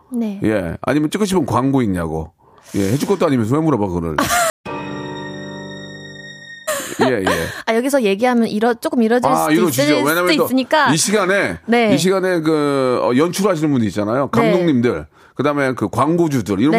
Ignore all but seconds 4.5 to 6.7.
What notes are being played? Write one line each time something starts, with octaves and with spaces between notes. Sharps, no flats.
G1 C3 F#3 G3 A4 A#4 A#6 D#7